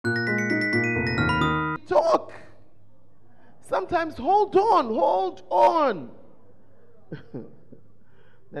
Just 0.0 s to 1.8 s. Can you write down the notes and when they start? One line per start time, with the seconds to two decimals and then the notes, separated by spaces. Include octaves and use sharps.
0.04 A#2 F#6
0.16 A#6
0.27 G#3 B6
0.38 C#7
0.50 D#4 B6
0.61 B6
0.73 A#2 B6
0.84 D#7
0.95 F1
1.07 A#6
1.18 D#2 F6
1.29 B5
1.41 D#3 D#6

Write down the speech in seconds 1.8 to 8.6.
talk. Sometimes hold on, hold on. The